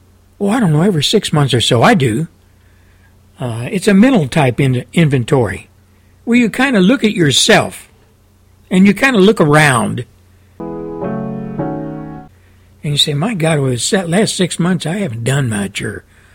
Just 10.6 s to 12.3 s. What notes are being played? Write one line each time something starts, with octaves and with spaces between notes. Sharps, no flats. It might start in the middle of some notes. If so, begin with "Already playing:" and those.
Already playing: E3 G#3 B3 E4 G#4
C#3 F#3 A3
D#3 A3 C#4 F#4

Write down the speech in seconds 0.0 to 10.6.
well, I don't know, every six months or so. I do. Uh, it's a mental type in- inventory where you kind of look at yourself and you kind of look around